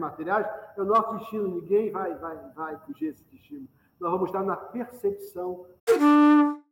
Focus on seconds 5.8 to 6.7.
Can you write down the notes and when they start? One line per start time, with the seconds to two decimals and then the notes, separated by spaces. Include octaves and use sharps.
5.88 A#4
5.93 F#4
5.98 D4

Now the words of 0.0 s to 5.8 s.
materiais, é o nosso destino. Ninguém vai, vai, vai fugir desse destino. Nós vamos estar na percepção